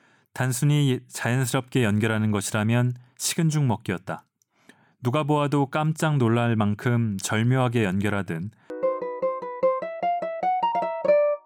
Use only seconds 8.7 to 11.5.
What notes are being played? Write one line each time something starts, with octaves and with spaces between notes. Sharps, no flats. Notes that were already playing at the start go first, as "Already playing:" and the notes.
Already playing: D#4 F#4 B4
C5
B4
C5
B4
C5
E5
F5
E5
F#5
A#5
F5
E5
C#5
D5